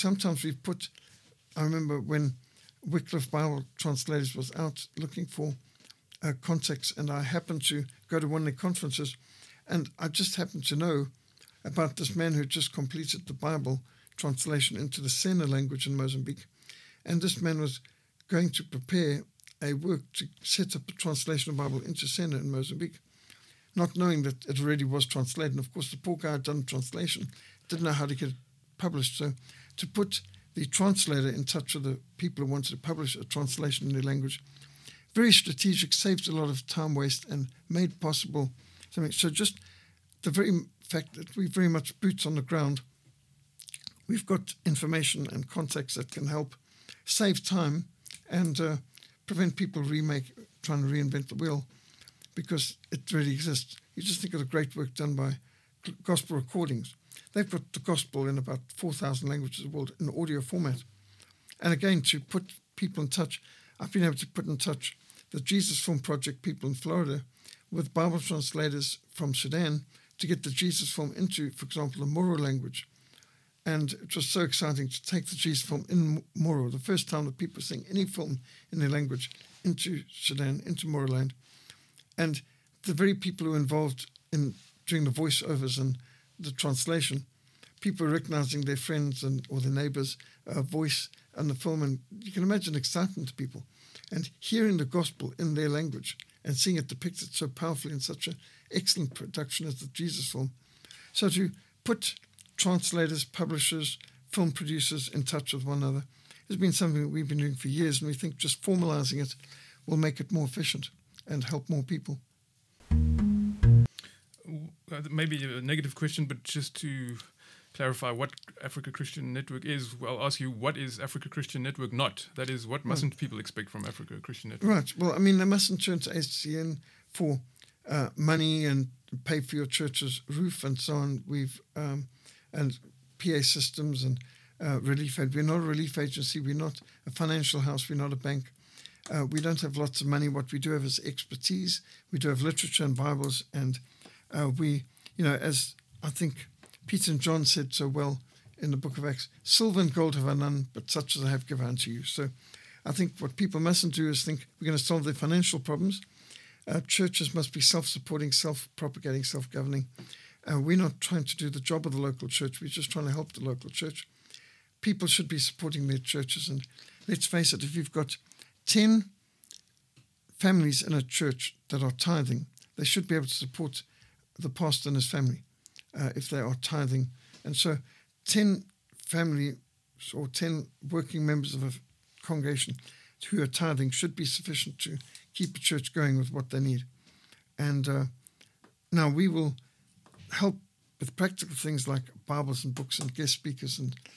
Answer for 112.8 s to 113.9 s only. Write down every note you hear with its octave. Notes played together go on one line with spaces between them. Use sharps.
D#2
G#3
A#2 D#3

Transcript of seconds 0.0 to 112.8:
Sometimes we've put, I remember when Wycliffe Bible Translators was out looking for uh, contacts, and I happened to go to one of the conferences, and I just happened to know about this man who just completed the Bible translation into the Sena language in Mozambique. And this man was going to prepare a work to set up a translation of the Bible into Sena in Mozambique, not knowing that it already was translated. And of course, the poor guy had done translation, didn't know how to get it published. So to put the translator in touch with the people who wanted to publish a translation in their language, very strategic, saved a lot of time waste and made possible something. So just the very fact that we very much boots on the ground, we've got information and contacts that can help save time and uh, prevent people remake trying to reinvent the wheel because it really exists. You just think of the great work done by gospel recordings. They've got the gospel in about 4,000 languages of the world in audio format. And again, to put people in touch, I've been able to put in touch the Jesus Film Project people in Florida with Bible translators from Sudan to get the Jesus film into, for example, the Moro language. And it was so exciting to take the Jesus film in Moro, the first time that people seeing any film in their language into Sudan, into Moroland. And the very people who were involved in doing the voiceovers and the translation, people recognizing their friends and or their neighbors' uh, voice and the film, and you can imagine excitement to people, and hearing the gospel in their language and seeing it depicted so powerfully in such an excellent production as the Jesus film. So to put translators, publishers, film producers in touch with one another has been something that we've been doing for years, and we think just formalizing it will make it more efficient and help more people.